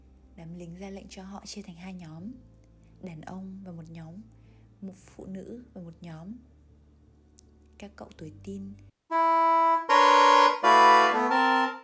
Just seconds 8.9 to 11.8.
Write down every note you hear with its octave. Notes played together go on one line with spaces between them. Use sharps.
E4
D4 A#4 B4 C#5 A#5 C6
A3 E4 F#4 B4 D5 F5
A3 B3
C4 A#4 A5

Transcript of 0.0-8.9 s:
Đám lính ra lệnh cho họ chia thành hai nhóm, đàn ông và một nhóm, một phụ nữ và một nhóm. Các cậu tuổi tin